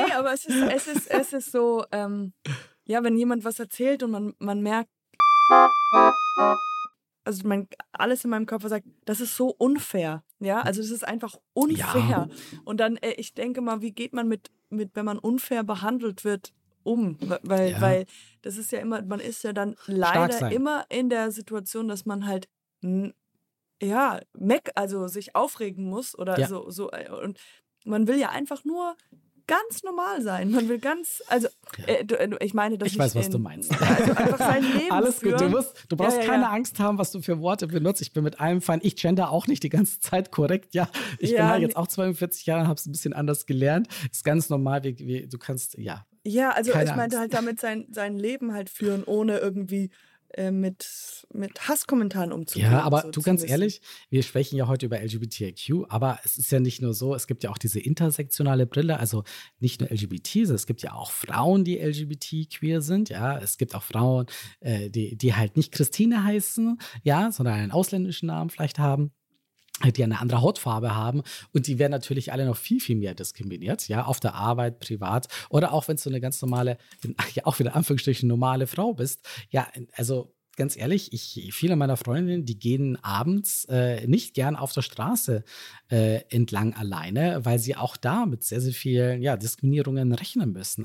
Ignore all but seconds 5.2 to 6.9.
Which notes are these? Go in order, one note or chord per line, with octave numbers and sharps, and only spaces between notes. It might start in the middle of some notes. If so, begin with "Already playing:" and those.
Already playing: D6
C4 F4 G#4
A3 C4 E4 G4 D#6
G#3 C#4 F#4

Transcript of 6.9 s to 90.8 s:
also mein, alles in meinem Körper sagt, das ist so unfair. Ja, also es ist einfach unfair. Ja. Und dann, äh, ich denke mal, wie geht man mit, mit, wenn man unfair behandelt wird, um? Weil, ja. weil das ist ja immer, man ist ja dann leider immer in der Situation, dass man halt ja, meck, also sich aufregen muss oder ja. so, so. Äh, und man will ja einfach nur ganz normal sein. Man will ganz, also ja. äh, du, äh, ich meine, dass ich weiß, was in, du meinst. Also einfach sein Leben Alles gut. Du, musst, du brauchst ja, ja, keine Angst haben, was du für Worte benutzt. Ich bin mit allem fein. Ich gender auch nicht die ganze Zeit korrekt. Ja, ich bin halt jetzt auch 42 Jahre, habe es ein bisschen anders gelernt. Ist ganz normal. Wie, wie, du kannst ja. Ja, also ich meinte halt damit sein sein Leben halt führen, ohne irgendwie mit, mit Hasskommentaren umzugehen. Ja, aber so du ganz ehrlich, wir sprechen ja heute über LGBTIQ, aber es ist ja nicht nur so, es gibt ja auch diese intersektionale Brille, also nicht nur LGBT, es gibt ja auch Frauen, die LGBT queer sind, ja, es gibt auch Frauen, äh, die, die halt nicht Christine heißen, ja, sondern einen ausländischen Namen vielleicht haben die eine andere Hautfarbe haben. Und die werden natürlich alle noch viel, viel mehr diskriminiert, ja, auf der Arbeit, privat oder auch wenn du eine ganz normale, ja auch wieder Anführungsstrichen normale Frau bist, ja, also ganz ehrlich, ich, viele meiner Freundinnen, die gehen abends äh, nicht gern auf der Straße äh, entlang alleine, weil sie auch da mit sehr, sehr vielen ja, Diskriminierungen rechnen müssen.